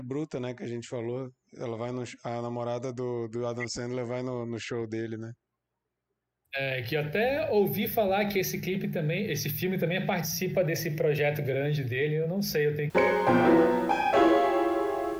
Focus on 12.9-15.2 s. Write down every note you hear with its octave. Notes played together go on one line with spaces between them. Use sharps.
F#3 G#4 C5 C#7
B1 F3 C5 G5
F3 F#3 B3 E4
G5 G#5
E4 F4 G4 G#4 C#5 E5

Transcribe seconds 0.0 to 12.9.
Bruta, né, que a gente falou. Ela vai no, a namorada do, do Adam Sandler vai no, no show dele, né? É, que até ouvi falar que esse clipe também, esse filme também participa desse projeto grande dele. Eu não sei, eu tenho